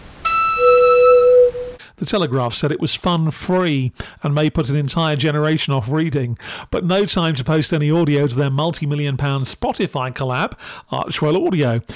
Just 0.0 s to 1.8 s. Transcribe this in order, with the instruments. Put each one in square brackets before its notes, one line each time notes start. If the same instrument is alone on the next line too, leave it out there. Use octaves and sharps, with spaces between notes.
[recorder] E6
[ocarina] B4